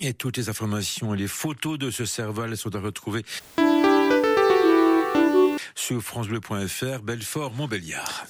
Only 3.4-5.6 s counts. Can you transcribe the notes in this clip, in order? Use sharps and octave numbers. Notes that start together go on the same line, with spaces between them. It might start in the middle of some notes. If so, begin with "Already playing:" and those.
D4 E4
G4
B4
A4
G4
F#4
E4
D4 E4
F#4